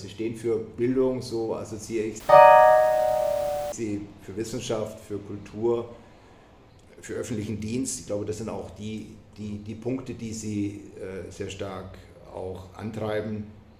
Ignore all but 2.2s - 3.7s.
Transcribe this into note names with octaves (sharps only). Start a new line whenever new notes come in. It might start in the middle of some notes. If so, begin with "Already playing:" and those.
D5 D#5 F#5 G#5 A#5 D#6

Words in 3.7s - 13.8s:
Sie, für Wissenschaft, für Kultur, für öffentlichen Dienst. Ich glaube, das sind auch die, die, die Punkte, die Sie äh, sehr stark auch antreiben.